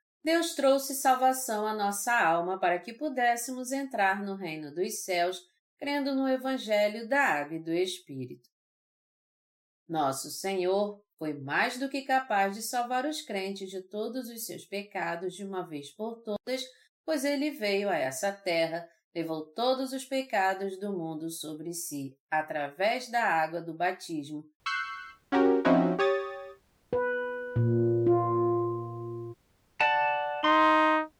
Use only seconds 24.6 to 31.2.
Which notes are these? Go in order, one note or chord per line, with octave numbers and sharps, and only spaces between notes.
C#6 E6 F#6 G6 C7
C#4 F#4 G4 A#4
F3 C4 C#4 D#4 E4 F#4
G4 C#5 D#6 A6
B4
A#2
F4
D5 F#5 A5
D#4 C6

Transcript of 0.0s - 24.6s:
Deus trouxe salvação à nossa alma para que pudéssemos entrar no reino dos céus crendo no Evangelho da Água e do Espírito. Nosso Senhor foi mais do que capaz de salvar os crentes de todos os seus pecados de uma vez por todas, pois ele veio a essa terra, levou todos os pecados do mundo sobre si, através da água do batismo